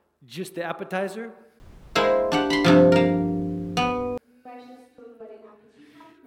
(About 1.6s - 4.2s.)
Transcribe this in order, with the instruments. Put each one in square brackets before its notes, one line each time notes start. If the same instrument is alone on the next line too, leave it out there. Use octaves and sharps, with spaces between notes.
[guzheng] G#3 A#3 E4 C5
D4 G4 F#5
B5 C6
G2 C3 F3
A#3 A#4
B3